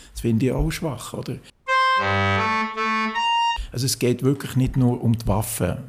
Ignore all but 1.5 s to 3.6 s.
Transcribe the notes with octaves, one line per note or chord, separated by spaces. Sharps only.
C5
G2
A3
A3
A#5